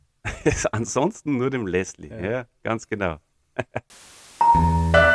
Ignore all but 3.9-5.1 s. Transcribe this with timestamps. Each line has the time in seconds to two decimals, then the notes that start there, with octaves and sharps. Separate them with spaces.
4.41 A#5
4.55 E2
4.94 D5 E5 F#6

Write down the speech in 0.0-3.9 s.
ansonsten nur dem Leslie. Ja, Ja. ganz genau.